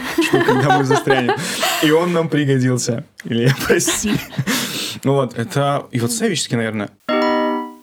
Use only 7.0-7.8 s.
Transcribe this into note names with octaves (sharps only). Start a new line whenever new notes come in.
B3 D#4 G4 D#5
B5